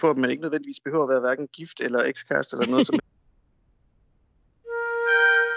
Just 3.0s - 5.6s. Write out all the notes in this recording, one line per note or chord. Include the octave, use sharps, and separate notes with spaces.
A#4
G5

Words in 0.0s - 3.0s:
på, at man ikke nødvendigvis behøver at være hverken gift eller ekskæreste eller noget som